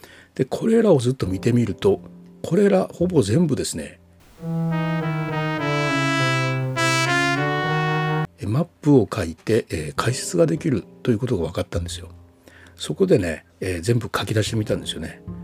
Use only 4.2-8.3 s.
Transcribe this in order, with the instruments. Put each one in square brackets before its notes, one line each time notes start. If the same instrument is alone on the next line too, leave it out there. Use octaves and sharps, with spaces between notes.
[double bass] E3
[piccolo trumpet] D#4
[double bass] D#3 [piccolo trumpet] E4
[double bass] D#3 [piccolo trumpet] D#4
[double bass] D3 [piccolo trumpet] E4
[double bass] C#3
C3
[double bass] C3 [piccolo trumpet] E4
[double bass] C#3 [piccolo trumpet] F4
[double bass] D3 [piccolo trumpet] F#4
[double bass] D#3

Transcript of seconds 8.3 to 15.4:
マップを書いて、えー、解説ができるということが分かったんですよ。そこでね、えー、全部書き出してみたんですよね。